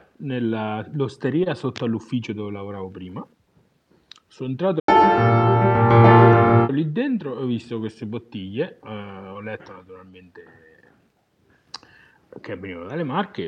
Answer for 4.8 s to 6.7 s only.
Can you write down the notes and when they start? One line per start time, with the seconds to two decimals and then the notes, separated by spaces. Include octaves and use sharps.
4.88 G3 F4 A4
5.03 G3
5.18 A#2
5.32 A#2
5.47 G3
5.61 G3
5.75 A#2
5.90 A#2
6.04 G3 F4 A4
6.19 G3
6.33 A#2
6.47 A#2